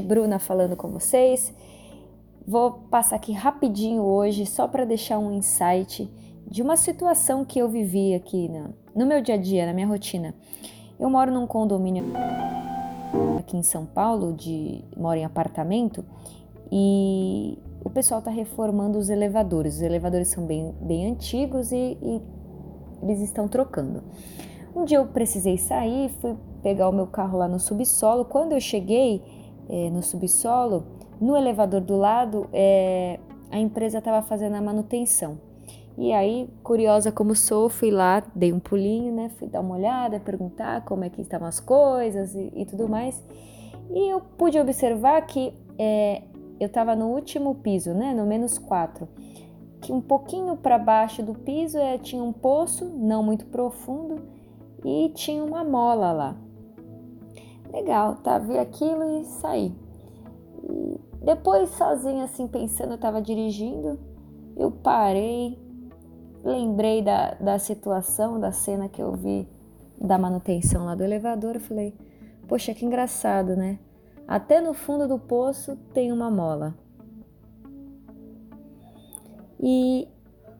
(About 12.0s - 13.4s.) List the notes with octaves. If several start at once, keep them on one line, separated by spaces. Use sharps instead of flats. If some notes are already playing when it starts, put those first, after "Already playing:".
Already playing: C3 F3 G#3 B3
F#5
F5
F#5
G5
G2 D#3 G3 A#3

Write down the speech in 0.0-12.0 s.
Bruna, falando com vocês. Vou passar aqui rapidinho hoje só para deixar um insight de uma situação que eu vivi aqui no, no meu dia a dia, na minha rotina. Eu moro num condomínio